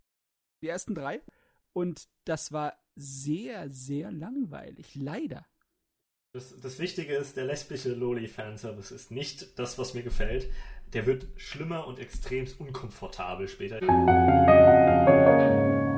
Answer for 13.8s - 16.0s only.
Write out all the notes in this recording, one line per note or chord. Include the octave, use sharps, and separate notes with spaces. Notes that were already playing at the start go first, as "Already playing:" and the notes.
Already playing: F#3
F2 G#5
F2 F#5
C#3 F5
F#3 D#5
F2 F#5
F2 F5
C#3 C#5
A#3 C#5
G#2
C#4